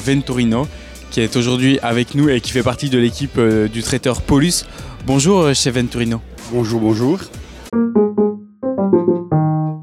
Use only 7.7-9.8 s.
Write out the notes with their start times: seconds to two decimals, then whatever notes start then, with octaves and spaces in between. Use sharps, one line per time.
7.73 A#3
7.95 G#3
8.17 G#3
8.63 C4
8.78 G3
8.93 F3
9.08 F3
9.32 D#3